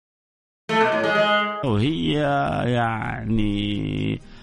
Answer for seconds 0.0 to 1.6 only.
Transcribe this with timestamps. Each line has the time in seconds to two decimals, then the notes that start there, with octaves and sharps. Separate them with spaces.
0.69 A3
0.81 B2
0.92 A2
1.03 G#3
1.15 G#3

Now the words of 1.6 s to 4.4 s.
وهي يعني